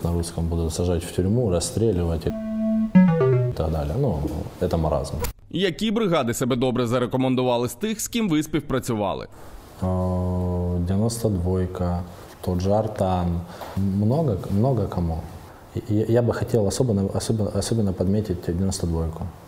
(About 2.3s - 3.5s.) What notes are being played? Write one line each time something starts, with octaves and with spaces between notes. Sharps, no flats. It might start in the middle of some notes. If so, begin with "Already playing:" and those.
Already playing: A3
F#3
E3
C3
B2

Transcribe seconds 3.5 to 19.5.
так далее. Ну, это маразм. Які бригади себе добре зарекомендували з тих, з ким ви співпрацювали? Э, 92-ка, тот же Артан, много, много кому. И Я, я бы хотел особенно, особенно, особенно подметить 92-ку,